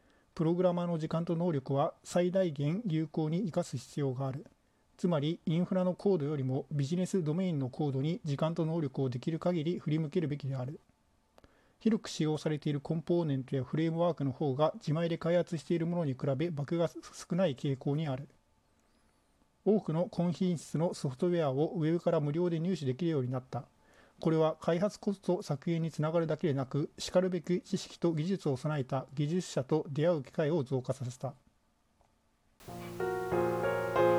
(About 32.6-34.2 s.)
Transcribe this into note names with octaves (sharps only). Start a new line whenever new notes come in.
A#2 F3
F#4 A#4
A#2 F3 G#4 C5
A#4 C#5
A#2 F3 G#4 C5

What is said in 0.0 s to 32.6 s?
プログラマーの時間と能力は最大限有効に生かす必要がある。つまりインフラのコードよりもビジネスドメインのコードに時間と能力をできる限り振り向けるべきである。広く使用されているコンポーネントやフレームワークの方が自前で開発しているものに比べバグが少ない傾向にある。多くの高品質のソフトウェアをウェブから無料で入手できるようになった。これは開発コスト削減につながるだけでなくしかるべき知識と技術を備えた技術者と出会う機会を増加させた。